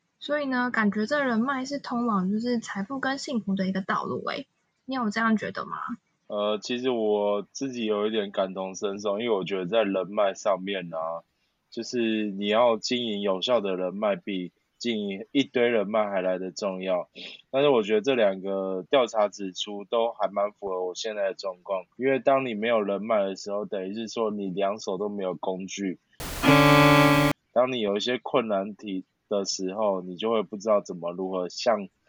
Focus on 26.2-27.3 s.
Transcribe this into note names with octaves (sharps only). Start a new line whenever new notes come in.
D3 C#4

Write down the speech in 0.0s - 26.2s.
所以呢，感觉这人脉是通往就是财富跟幸福的一个道路。诶，你有这样觉得吗？呃，其实我自己有一点感同身受，因为我觉得在人脉上面呢、就是你要经营有效的人脉，比经营一堆人脉还来得重要。但是我觉得这两个调查指出都还蛮符合我现在的状况，因为当你没有人脉的时候，等于是说你两手都没有工具。